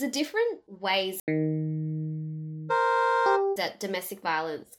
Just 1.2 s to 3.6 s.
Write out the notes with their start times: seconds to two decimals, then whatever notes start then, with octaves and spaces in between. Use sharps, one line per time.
1.28 D#3
2.70 A#4 C5
3.26 G4